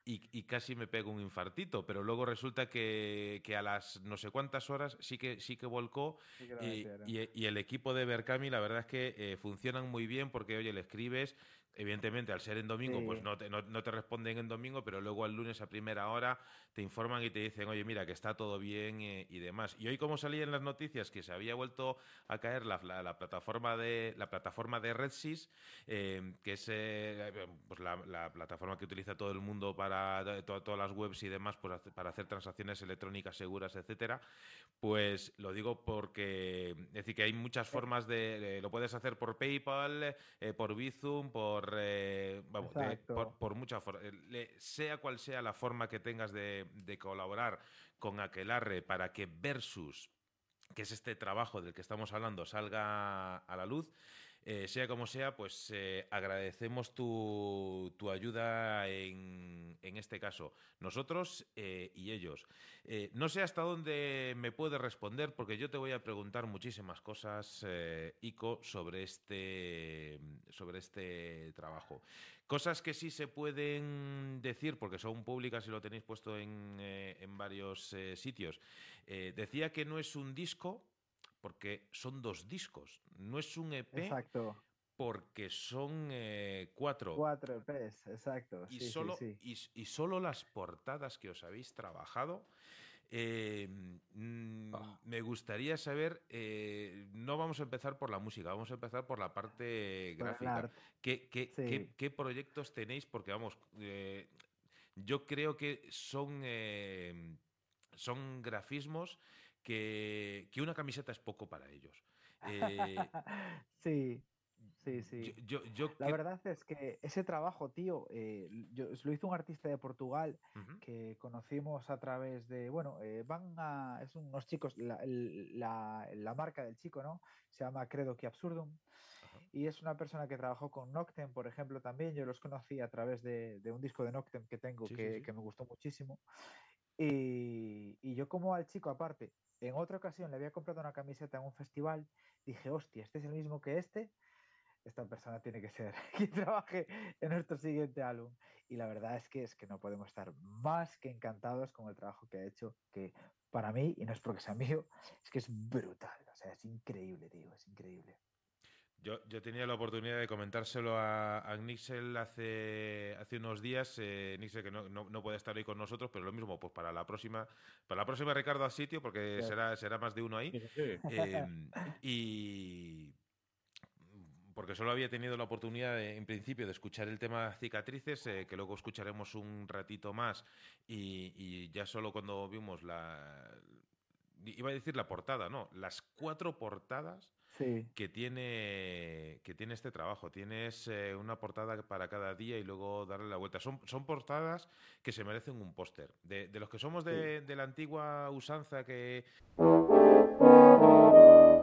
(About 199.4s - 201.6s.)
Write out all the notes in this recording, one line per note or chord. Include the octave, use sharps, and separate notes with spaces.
E2
G#2 A3 C4 D4 G4 G#4
D#3 B3 C#4
G2 D#3 A3
E2 D4 D#5